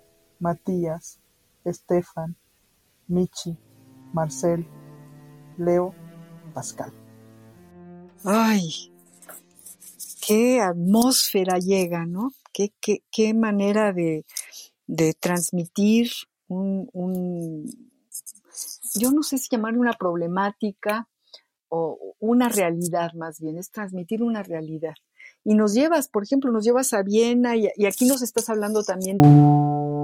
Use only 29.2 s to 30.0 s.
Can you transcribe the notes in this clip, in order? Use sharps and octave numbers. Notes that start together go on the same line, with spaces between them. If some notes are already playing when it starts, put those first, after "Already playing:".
Already playing: D3